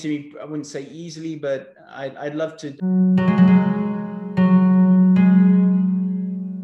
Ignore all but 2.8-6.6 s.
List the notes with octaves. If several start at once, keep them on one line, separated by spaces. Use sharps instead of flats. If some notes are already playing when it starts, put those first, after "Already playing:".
Already playing: F#3
F#3
G#3
F#3
G#3
F#3
G#3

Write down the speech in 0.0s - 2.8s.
to me. I wouldn't say easily, but I, I'd love to.